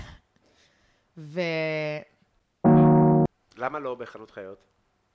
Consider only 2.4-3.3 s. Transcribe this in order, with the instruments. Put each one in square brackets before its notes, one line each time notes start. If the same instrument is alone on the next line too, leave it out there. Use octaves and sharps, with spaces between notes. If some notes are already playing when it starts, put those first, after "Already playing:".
[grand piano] D#3 F#3 A#3